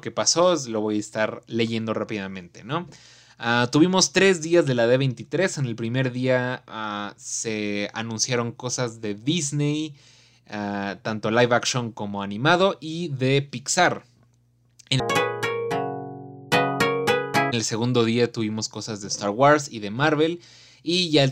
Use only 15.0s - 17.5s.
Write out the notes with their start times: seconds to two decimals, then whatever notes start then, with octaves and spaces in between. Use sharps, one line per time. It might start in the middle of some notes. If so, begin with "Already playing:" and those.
Already playing: A#2 G#3
15.09 C#5
15.15 G#4 B4
15.43 A#4 C#5
15.71 C#3 F#3
16.52 C#3 F#3 B4 D#5
16.80 A#4 C#5
17.07 G#4 B4
17.34 C#3 E4 G#4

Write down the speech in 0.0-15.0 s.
que pasó lo voy a estar leyendo rápidamente, ¿no? Uh, tuvimos tres días de la D23. En el primer día uh, se anunciaron cosas de Disney, uh, tanto live action como animado, y de Pixar. En